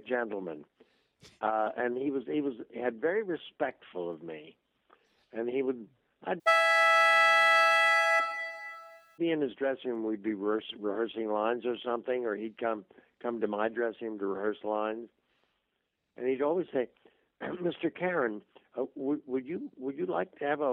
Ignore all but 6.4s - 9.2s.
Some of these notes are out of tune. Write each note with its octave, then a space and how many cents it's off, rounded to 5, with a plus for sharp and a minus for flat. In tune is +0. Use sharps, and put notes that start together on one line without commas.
E5 +0 G#5 +0